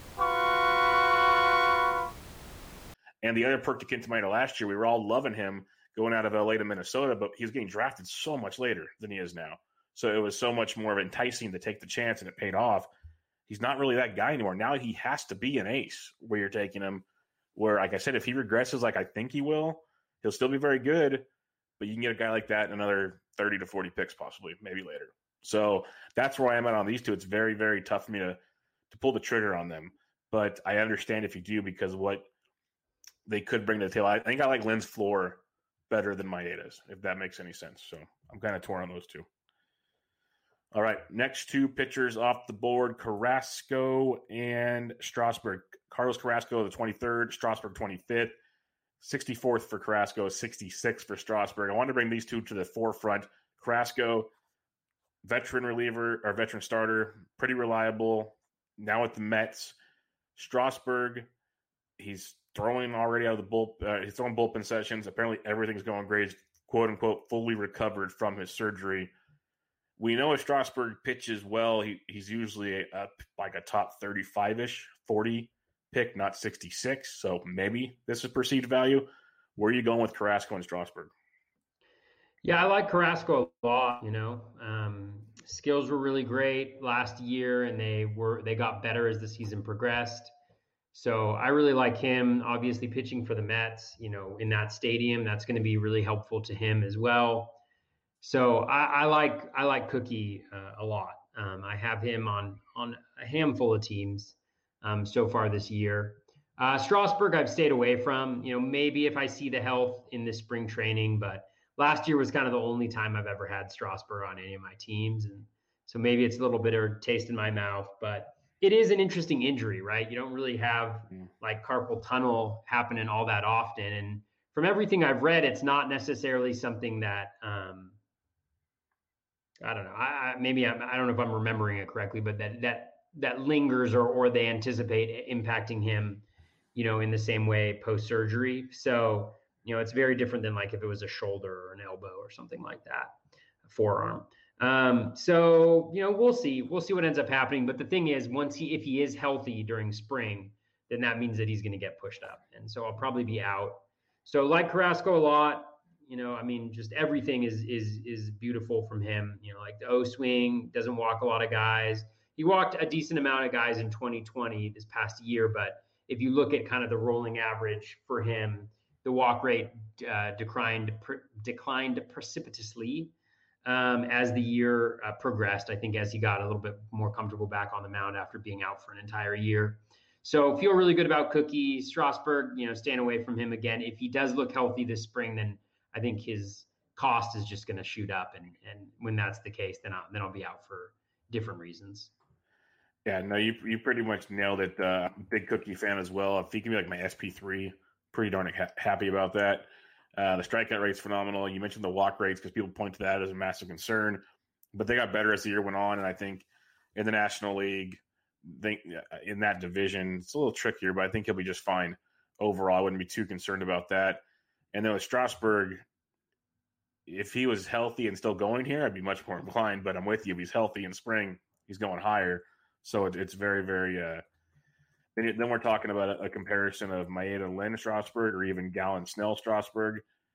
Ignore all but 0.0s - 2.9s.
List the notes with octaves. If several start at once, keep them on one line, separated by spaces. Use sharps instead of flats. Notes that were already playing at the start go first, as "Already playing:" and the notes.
F4 F#4 B4 B5 C#6